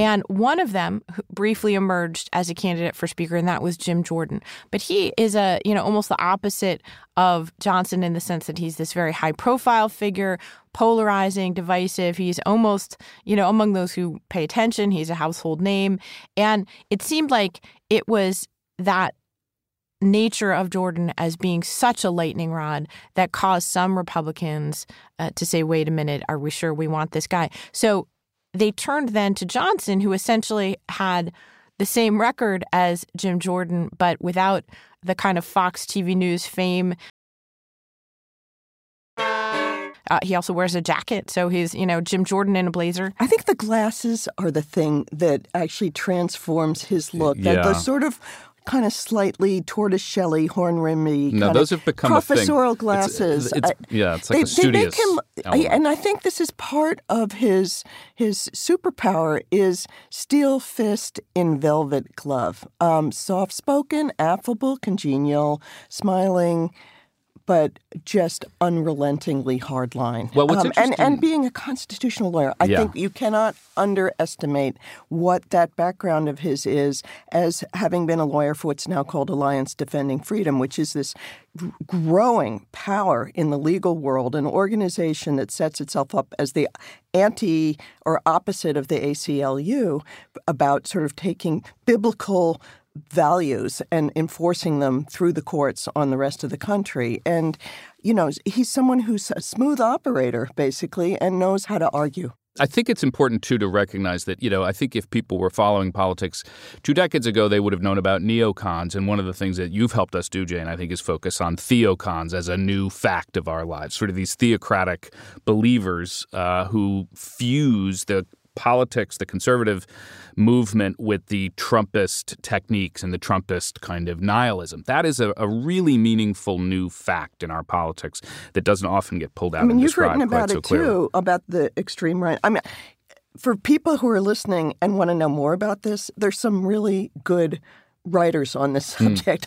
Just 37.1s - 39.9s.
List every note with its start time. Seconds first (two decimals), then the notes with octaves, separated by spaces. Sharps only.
39.18 A3 A4 C5
39.52 G3 D4 C#5